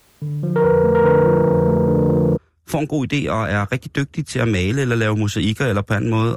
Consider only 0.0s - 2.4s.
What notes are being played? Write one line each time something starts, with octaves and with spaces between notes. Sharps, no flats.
D3
F3
A#4
F2 B4
A3
A#4
D3 B4
F3
F2
A3
D3
F3